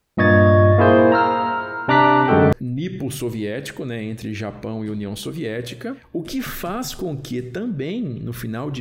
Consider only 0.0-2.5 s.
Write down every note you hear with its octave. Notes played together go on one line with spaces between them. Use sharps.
G2 A#2 D#5 C#6 G#6 A6
A#3 E4 G#4 C5
A#5 E6 F6
C3 D4 A#5 D6 F#6 B6
F#2 D3 G#3 F#4 A4 G5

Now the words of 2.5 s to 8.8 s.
nipo-soviético né, entre Japão e União Soviética, o que faz com que também, no final de